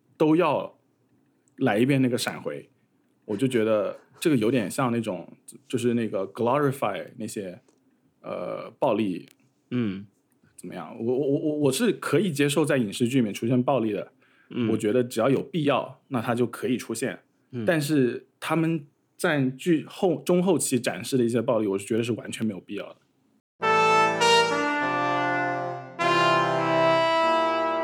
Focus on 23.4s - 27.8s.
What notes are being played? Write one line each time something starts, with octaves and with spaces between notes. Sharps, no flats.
A2 E3 G3 A4
A#4
D4
C3 F3
C3 E3 G3 F4
E4
A#2 G3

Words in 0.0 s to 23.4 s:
都要来一遍那个闪回，我就觉得这个有点像那种就是那个 glorify 那些 呃暴力嗯。怎么样？我我我我我是可以接受在影视剧里面出现暴力的，我觉得只要有必要，那它就可以出现。但是他们在剧后中后期展示的一些暴力，我是觉得是完全没有必要的。